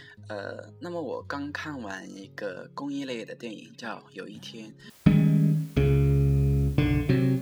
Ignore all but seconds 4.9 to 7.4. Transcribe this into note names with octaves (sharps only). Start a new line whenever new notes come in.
D#3 G3 G#3 C#4
C#2 C#3
F#1 B1 D3
C3 F#3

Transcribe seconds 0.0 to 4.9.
呃，那么我刚看完一个公益类的电影，叫《有一天》。